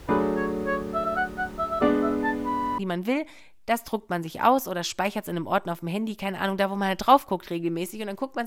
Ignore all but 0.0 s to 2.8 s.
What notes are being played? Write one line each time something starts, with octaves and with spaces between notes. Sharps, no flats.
F#3 A3 D4 G#4 B4
C#5
C#5
E5
E5
F#5
F#5
E5
E5
G#3 B3 D4 D5
E5
A5
B5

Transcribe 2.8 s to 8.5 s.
die man will. Das druckt man sich aus oder speichert es in einem Ordner auf dem Handy, keine Ahnung, da wo man halt drauf guckt regelmäßig und dann guckt man